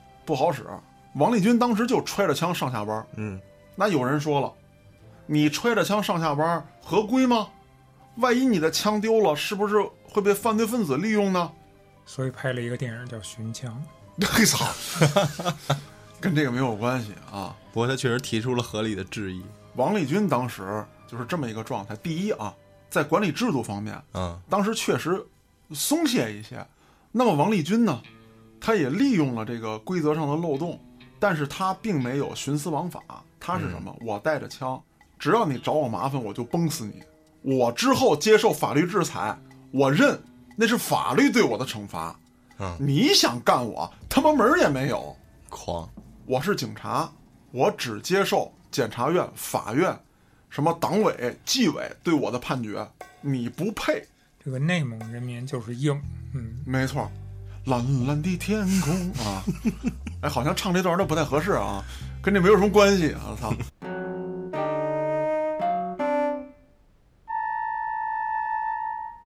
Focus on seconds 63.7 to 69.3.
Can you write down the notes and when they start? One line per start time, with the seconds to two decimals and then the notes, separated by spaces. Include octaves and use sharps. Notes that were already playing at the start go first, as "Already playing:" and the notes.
63.82 F2 F#3
64.53 D3 D4 D#4 G4
65.59 F#3 F5
65.99 C4 D4
67.29 A5 A#5